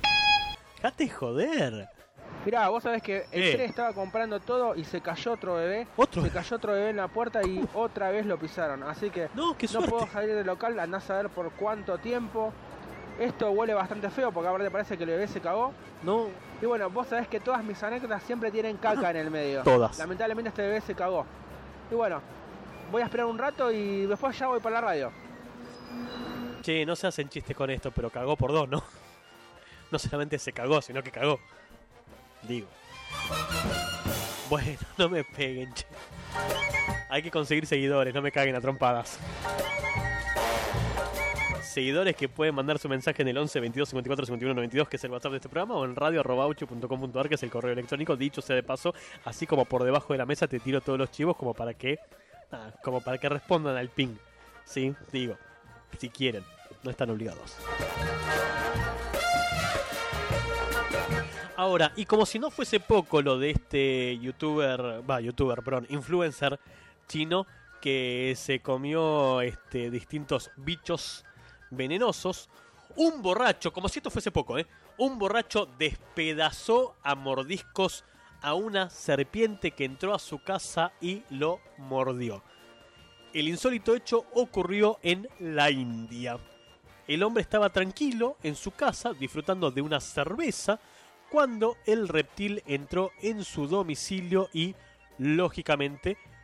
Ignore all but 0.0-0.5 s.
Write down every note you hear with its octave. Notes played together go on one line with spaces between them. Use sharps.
G#5